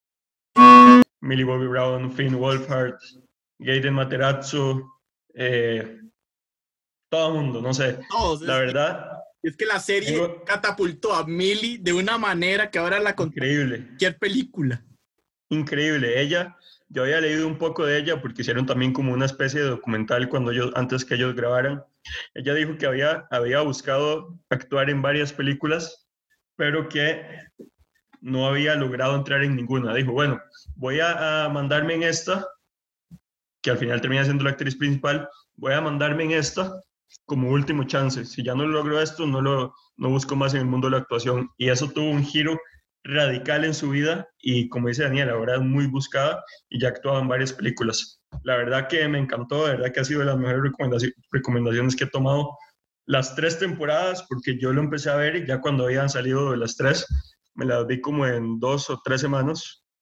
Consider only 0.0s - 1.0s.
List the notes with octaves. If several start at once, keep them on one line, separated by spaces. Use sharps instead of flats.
B3 C#6